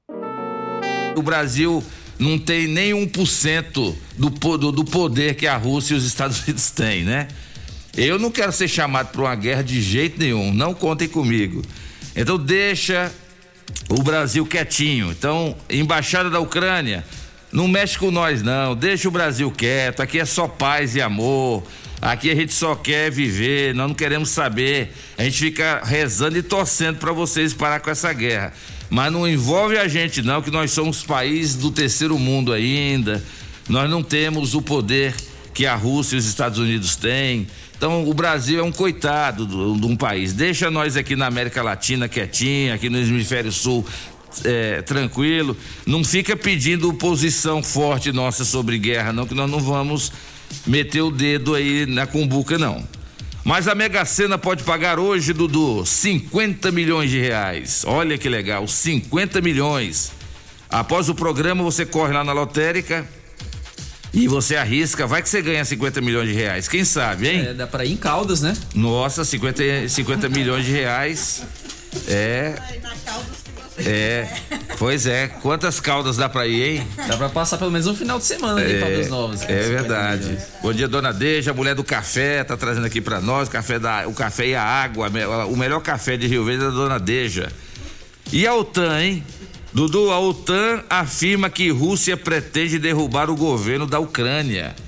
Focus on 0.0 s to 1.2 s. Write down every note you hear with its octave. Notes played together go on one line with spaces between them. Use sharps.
G3 A#3 D#4
C3 A4
F#3 A#3
C3
F#3 A#3
C3 G4
F#3
A#3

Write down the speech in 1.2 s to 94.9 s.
O Brasil não tem nem 1% do, do, do poder que a Rússia e os Estados Unidos têm, né? Eu não quero ser chamado para uma guerra de jeito nenhum, não contem comigo. Então deixa o Brasil quietinho. Então, embaixada da Ucrânia, não mexe com nós não, deixa o Brasil quieto. Aqui é só paz e amor. Aqui a gente só quer viver, nós não queremos saber. A gente fica rezando e torcendo para vocês parar com essa guerra. Mas não envolve a gente não, que nós somos país do terceiro mundo ainda. Nós não temos o poder que a Rússia e os Estados Unidos têm. Então o Brasil é um coitado de um país. Deixa nós aqui na América Latina quietinho, aqui no hemisfério sul é, tranquilo. Não fica pedindo posição forte nossa sobre guerra, não, que nós não vamos meter o dedo aí na cumbuca, não. Mas a Mega Sena pode pagar hoje, Dudu, 50 milhões de reais. Olha que legal, 50 milhões. Após o programa, você corre lá na lotérica e você arrisca, vai que você ganha 50 milhões de reais. Quem sabe, hein? É, dá pra ir em Caldas, né? Nossa, 50, 50 milhões de reais. É. É, pois é. Quantas caldas dá pra ir, hein? Dá pra passar pelo menos um final de semana em Caldas Novas. É verdade. Bom dia, dona Deja, a mulher do café, tá trazendo aqui pra nós, café da, o café e a água, o melhor café de Rio Verde é da dona Deja. E a OTAN, hein? Dudu, a OTAN afirma que Rússia pretende derrubar o governo da Ucrânia.